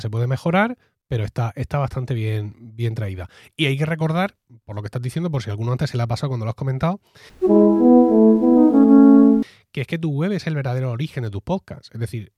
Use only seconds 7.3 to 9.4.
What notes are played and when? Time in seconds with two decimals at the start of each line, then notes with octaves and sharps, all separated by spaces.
7.42 F#4
7.47 G#3 E4
7.79 B3
8.10 A3
8.40 B3 E4
8.57 D#4
8.72 A3 C#4
8.87 C#4